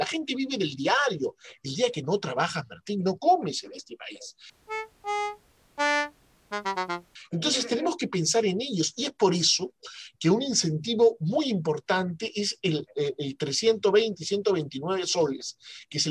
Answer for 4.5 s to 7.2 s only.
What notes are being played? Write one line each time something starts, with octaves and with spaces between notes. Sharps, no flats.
A4
G#4
D4
G#3
G3
F#3
F3